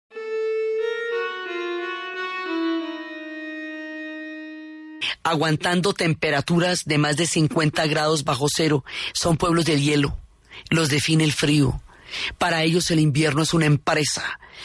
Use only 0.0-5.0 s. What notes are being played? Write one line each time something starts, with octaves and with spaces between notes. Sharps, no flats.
A4
A#4
F#4
F4
F#4
F#4
E4
D#4